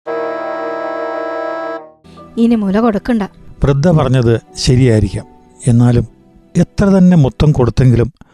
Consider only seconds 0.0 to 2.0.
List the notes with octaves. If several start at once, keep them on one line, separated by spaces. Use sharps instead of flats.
D#2 A#2 D#3 E4